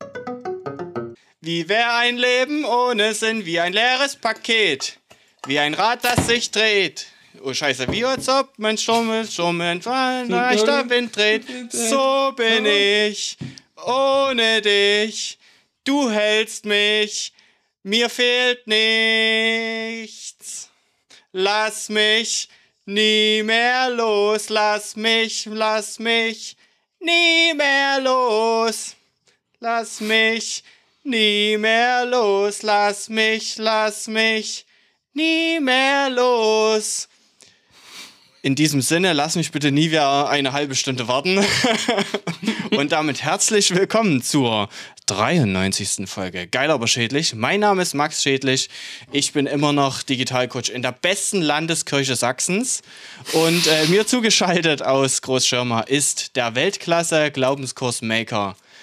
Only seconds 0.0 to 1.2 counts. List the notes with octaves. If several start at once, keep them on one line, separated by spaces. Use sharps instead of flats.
C#5
B4
B3
F#4
C#3
F3
A#2